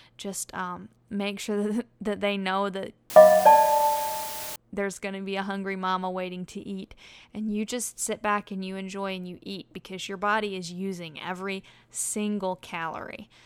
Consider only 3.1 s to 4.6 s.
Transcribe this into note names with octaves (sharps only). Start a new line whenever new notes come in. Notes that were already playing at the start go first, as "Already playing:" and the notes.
D#5 F5 F#5 B5 D6
D5 A5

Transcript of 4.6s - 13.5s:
there's going to be a hungry mama waiting to eat. And you just sit back and you enjoy and you eat because your body is using every single calorie.